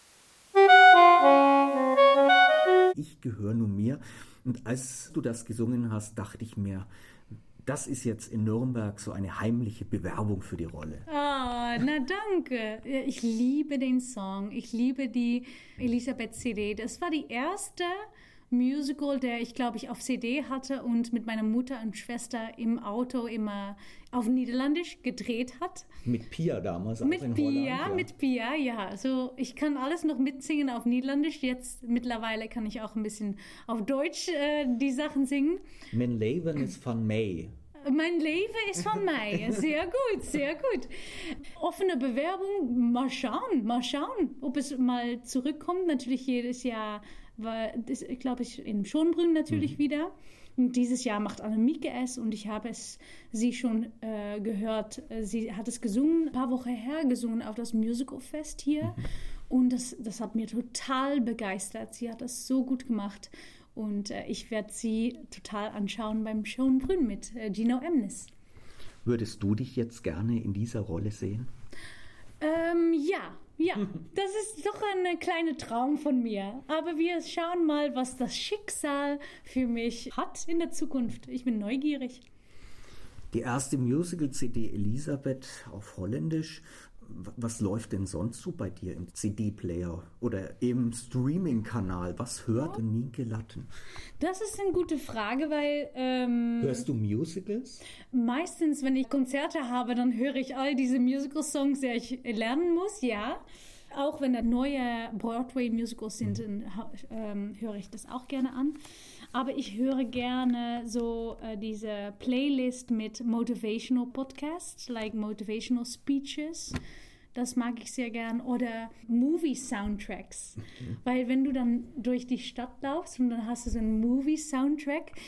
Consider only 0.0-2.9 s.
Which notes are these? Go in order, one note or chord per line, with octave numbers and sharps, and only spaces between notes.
G4
F#5
F4
C#4
C4
C#5
C#4
F#5
D#5
F#4